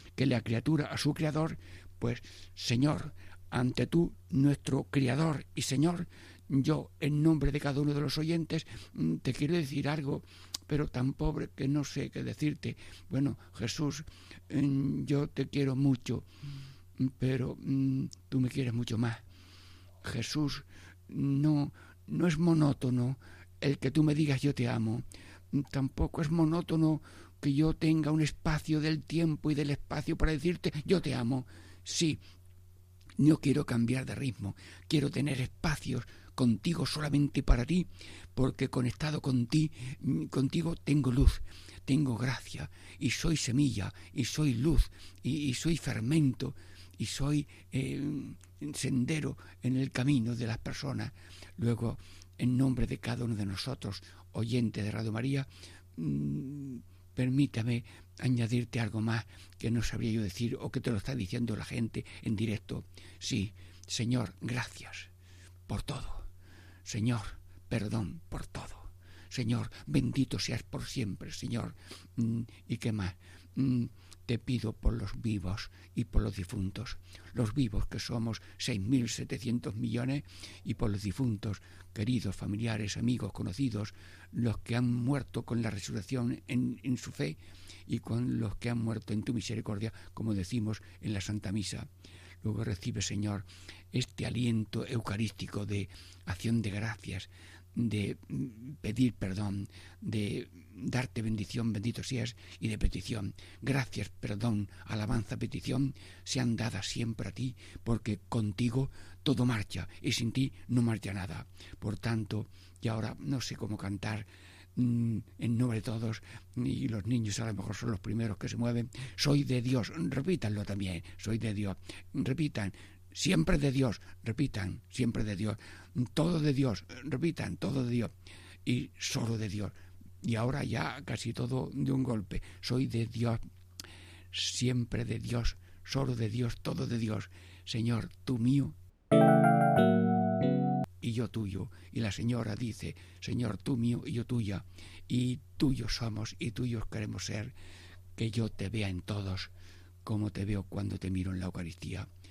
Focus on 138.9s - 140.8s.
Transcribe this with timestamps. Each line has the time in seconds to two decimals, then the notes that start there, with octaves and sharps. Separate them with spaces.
139.12 C#3 E3 A3 D5 E5
139.21 G5
139.28 E5 F#5
139.44 F5 G5
139.61 F5 G5
139.76 A2 F#3 A#3 E5 F#5
140.41 C#3 F#3 B3